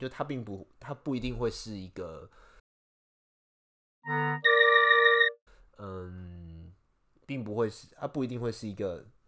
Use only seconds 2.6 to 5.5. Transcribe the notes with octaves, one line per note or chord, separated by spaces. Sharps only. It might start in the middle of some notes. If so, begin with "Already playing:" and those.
D3 B3 A#5
A#4 D5 A#6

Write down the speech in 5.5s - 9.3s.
嗯，并不会是，它不一定会是一个。